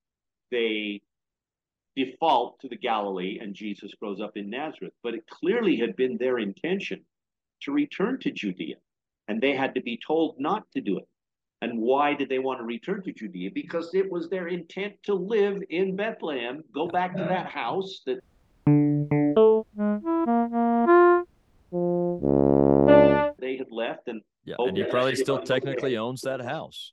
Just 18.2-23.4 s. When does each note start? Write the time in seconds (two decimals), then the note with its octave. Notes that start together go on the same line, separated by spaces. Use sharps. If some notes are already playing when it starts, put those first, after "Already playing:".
18.67 D3
19.11 D3
19.37 A3
19.76 G#3
20.04 E4
20.26 A#3
20.49 A#3
20.87 F4
21.73 F3
22.21 C#2
22.88 D4